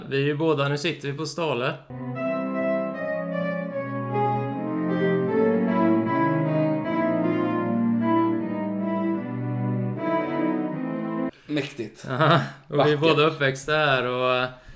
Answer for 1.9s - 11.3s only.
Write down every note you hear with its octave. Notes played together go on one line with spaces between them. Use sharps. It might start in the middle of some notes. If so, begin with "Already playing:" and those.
Already playing: C3 B3
E3 G3 C4 E5
E5
F3 G#3 C#4 D#5
D5
B2 G#3 C#4 C#5
G#4
C3 F3 A3 C4 D#4
G4
A2 F#3 A#3 C#4 A4
E4
C3 D#3 G#3 C#4 E4
D#4
A#2 F3 G#3 C4 D#4 E4
F4
A#2 G3 A#3 D4
E4
A2 E3 G3 D#4
E4
B2 G3 B3 D4
D3 F#3 B3 D#4 E4
E3 A3 C4